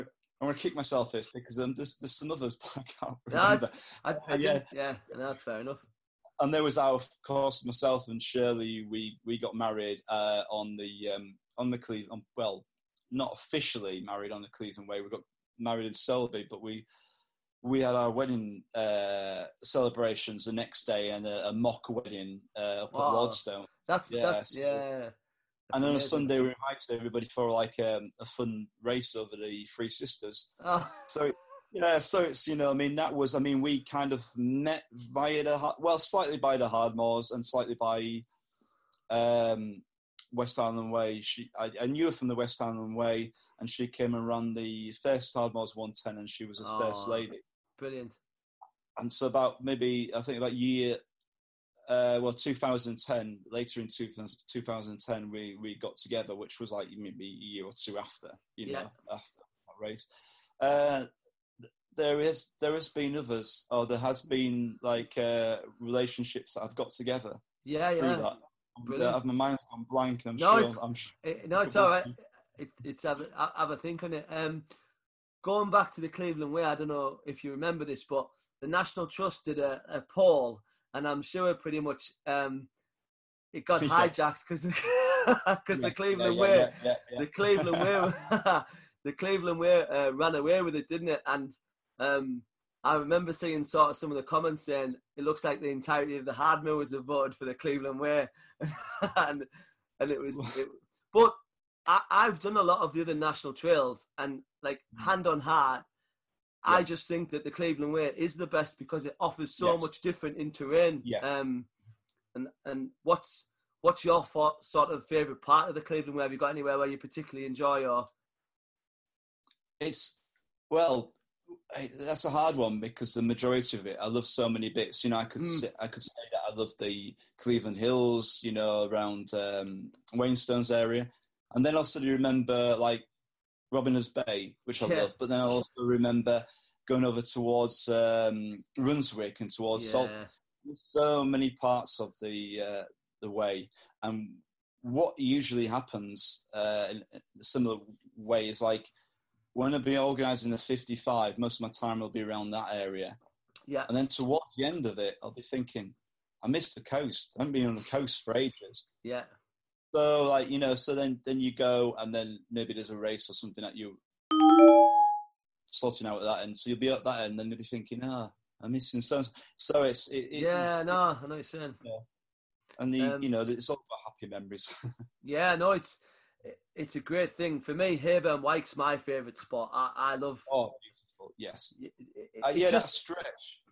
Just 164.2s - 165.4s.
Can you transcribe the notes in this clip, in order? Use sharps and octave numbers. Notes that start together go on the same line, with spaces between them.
D#4
G5
E4
D5
G#5